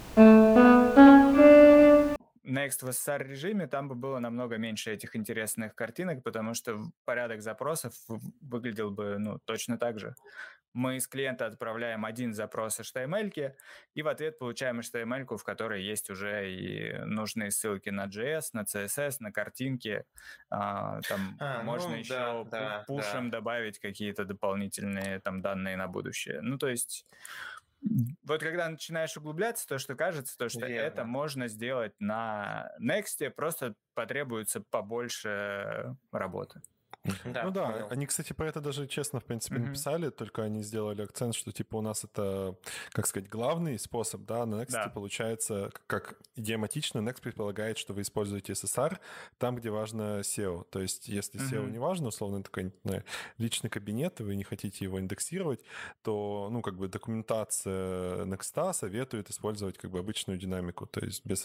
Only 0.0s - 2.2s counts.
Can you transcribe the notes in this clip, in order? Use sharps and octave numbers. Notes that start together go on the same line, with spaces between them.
A3
B3
C#4
D4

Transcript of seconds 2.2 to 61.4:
Next в SSR режиме, там бы было намного меньше этих интересных картинок, потому что порядок запросов выглядел бы ну, точно так же мы из клиента отправляем один запрос HTML, и в ответ получаем HTML, в которой есть уже и нужные ссылки на JS, на CSS, на картинки. А, там а, ну можно ну, еще да, пушем да. добавить какие-то дополнительные там данные на будущее. Ну, то есть вот когда начинаешь углубляться, то, что кажется, то, что Верно. это можно сделать на Next, просто потребуется побольше работы. Да, ну да, понял. они, кстати, про это даже честно, в принципе, mm-hmm. написали, только они сделали акцент, что типа у нас это, как сказать, главный способ, да, на Next да. получается, как идиоматично, Next предполагает, что вы используете SSR там, где важно SEO. То есть, если SEO mm-hmm. не важно, условно, такой личный кабинет, и вы не хотите его индексировать, то, ну, как бы документация Next советует использовать как бы обычную динамику, то есть без